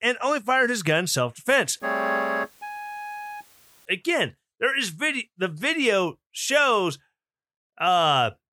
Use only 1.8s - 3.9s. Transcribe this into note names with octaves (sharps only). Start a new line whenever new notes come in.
G3 A3 C4 G#4 C#5
G#5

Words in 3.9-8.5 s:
Again, there is video. The video shows uh